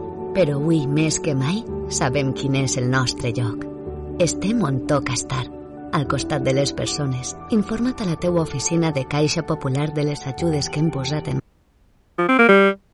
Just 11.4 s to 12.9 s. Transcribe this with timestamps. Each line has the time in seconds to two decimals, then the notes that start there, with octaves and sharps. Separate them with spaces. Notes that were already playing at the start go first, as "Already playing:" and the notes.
12.18 F3
12.28 C4
12.39 A#3
12.49 G3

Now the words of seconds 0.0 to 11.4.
però avui més que mai sabem quin és el nostre lloc. Estem on toca estar, al costat de les persones. Informa't a la teua oficina de Caixa Popular de les ajudes que hem posat en